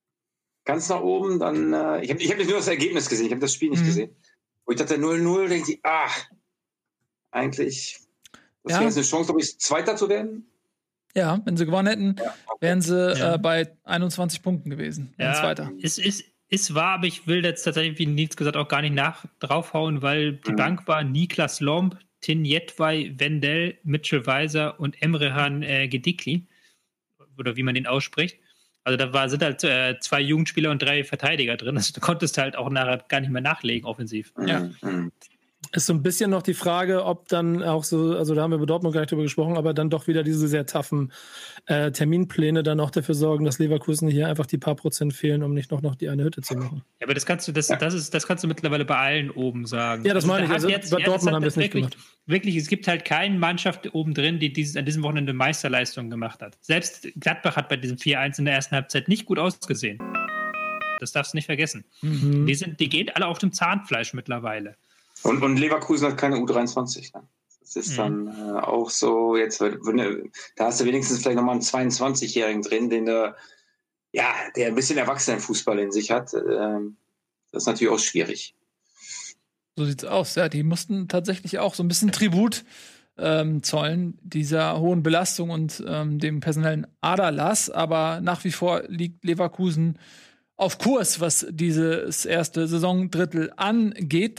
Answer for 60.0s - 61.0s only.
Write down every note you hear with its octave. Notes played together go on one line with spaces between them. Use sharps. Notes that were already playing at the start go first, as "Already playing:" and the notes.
Already playing: F#3 A3 C4
E5
D#5
D#5
D#5